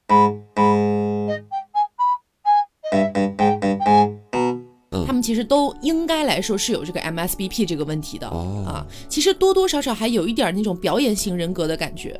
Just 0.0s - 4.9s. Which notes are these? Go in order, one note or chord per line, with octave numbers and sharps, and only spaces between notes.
G#2 B5
G#2 B5
D#5
G5
G#5
B5
G#5
D#5
G2 E5
G2
G#2 G5
G2
G5
G#2 G#5
B2 A#5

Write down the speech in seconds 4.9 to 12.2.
他们其实都应该来说是有这个 MSBP 这个问题的啊。其实多多少少还有一点那种表演型人格的感觉。